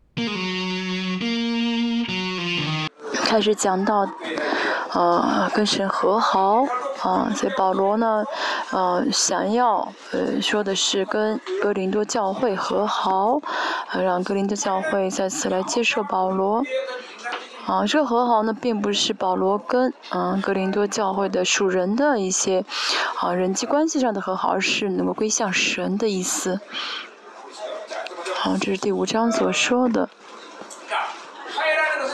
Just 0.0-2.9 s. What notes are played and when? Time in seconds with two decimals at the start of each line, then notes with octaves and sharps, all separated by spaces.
0.18 A#3
0.27 G#3
0.35 F#3
1.21 A#3
2.09 F#3
2.38 F3
2.58 D3
2.67 D#3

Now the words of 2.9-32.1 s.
开始讲到，呃，跟神和好，啊、所以保罗呢，呃，想要呃说的是跟哥林多教会和好，呃让哥林多教会再次来接受保罗。啊，这个和好呢，并不是保罗跟嗯哥林多教会的属人的一些啊人际关系上的和好，而是能够归向神的意思。好，这是第五章所说的。